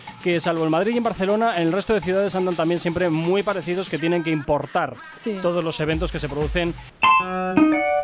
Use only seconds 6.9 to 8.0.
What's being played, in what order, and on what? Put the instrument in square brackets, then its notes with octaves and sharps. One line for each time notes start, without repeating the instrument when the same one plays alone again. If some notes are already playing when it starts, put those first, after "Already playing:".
[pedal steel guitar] A5 C6
F#3
D#4
D5 F#5